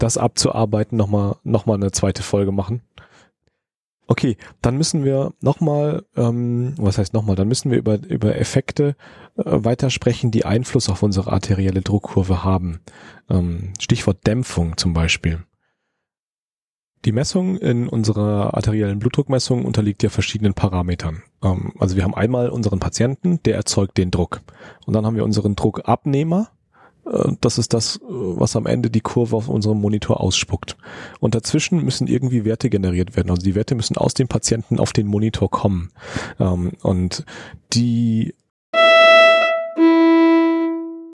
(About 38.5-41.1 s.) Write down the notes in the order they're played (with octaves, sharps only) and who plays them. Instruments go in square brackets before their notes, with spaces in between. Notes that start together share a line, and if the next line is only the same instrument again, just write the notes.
[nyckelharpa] E5
E4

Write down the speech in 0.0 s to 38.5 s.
das abzuarbeiten, nochmal noch mal eine zweite Folge machen. Okay, dann müssen wir nochmal, ähm, was heißt nochmal, dann müssen wir über, über Effekte äh, weitersprechen, die Einfluss auf unsere arterielle Druckkurve haben. Ähm, Stichwort Dämpfung zum Beispiel. Die Messung in unserer arteriellen Blutdruckmessung unterliegt ja verschiedenen Parametern. Ähm, also wir haben einmal unseren Patienten, der erzeugt den Druck. Und dann haben wir unseren Druckabnehmer, äh, das ist das, was am Ende die Kurve auf unserem Monitor ausspuckt. Und dazwischen müssen irgendwie Werte generiert werden. Also die Werte müssen aus dem Patienten auf den Monitor kommen. Ähm, und die